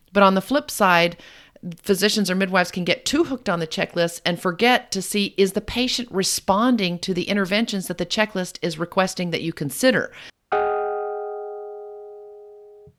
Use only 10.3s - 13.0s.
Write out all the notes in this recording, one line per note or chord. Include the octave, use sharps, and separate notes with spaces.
G#4 D#5 F#5 G5 D#6 F6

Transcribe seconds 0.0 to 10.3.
But on the flip side, physicians or midwives can get too hooked on the checklist and forget to see is the patient responding to the interventions that the checklist is requesting that you consider.